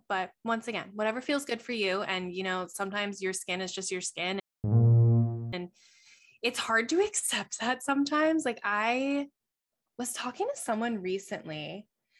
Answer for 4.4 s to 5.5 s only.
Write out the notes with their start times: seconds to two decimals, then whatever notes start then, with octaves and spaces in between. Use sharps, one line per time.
4.64 G#2
4.72 A#2